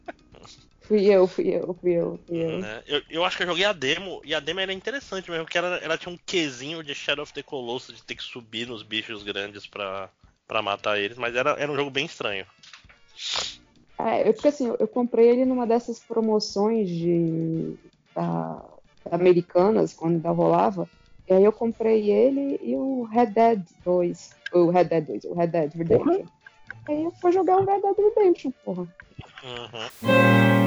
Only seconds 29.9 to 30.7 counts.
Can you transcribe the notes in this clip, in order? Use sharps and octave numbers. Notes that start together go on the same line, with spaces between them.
A#2 G3 C#4 C5